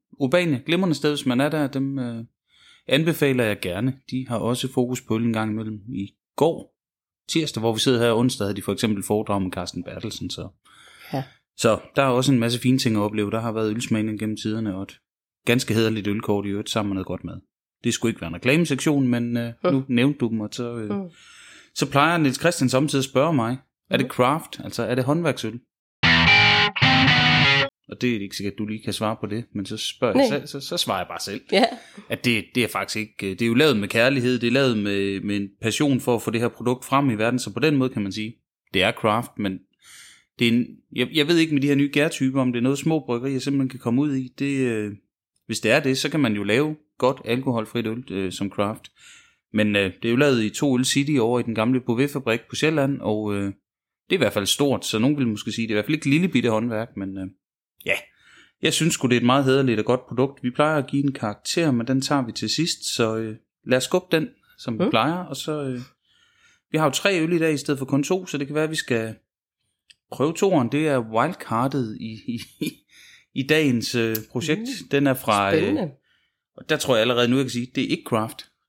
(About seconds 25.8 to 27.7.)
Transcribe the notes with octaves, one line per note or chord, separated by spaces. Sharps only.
E2
G#3 G5
D#2 C4
D#2 B3
C#4 G#4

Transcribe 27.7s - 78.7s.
Og det er ikke sikkert, at du lige kan svare på det, men så spørger jeg selv, så, så svarer jeg bare selv. Ja, At det, det er faktisk ikke, øh, det er jo lavet med kærlighed, det er lavet med, med en passion for at få det her produkt frem i verden, så på den måde kan man sige, det er craft, men det er en, jeg, jeg ved ikke med de her nye gærtyper, om det er noget små bryggerier simpelthen kan komme ud i. Det, øh, hvis det er det, så kan man jo lave godt alkoholfrit øl øh, som craft. Men øh, det er jo lavet i to øl city over i den gamle Bouvet-fabrik på Sjælland, og øh, det er i hvert fald stort, så nogen vil måske sige, det er i hvert fald ikke lille bitte håndværk, men øh, ja, jeg synes sgu, det er et meget hederligt og godt produkt. Vi plejer at give en karakter, men den tager vi til sidst, så øh, lad os skubbe den, som vi Mm. plejer, og så... Øh, vi har jo tre øl i dag i stedet for kun to, så det kan være, at vi skal prøve toeren. Det er wildcardet i, i, i dagens øh, projekt. Mm. Den er fra... Øh, spændende. og der tror jeg allerede nu, jeg kan sige, det er ikke craft.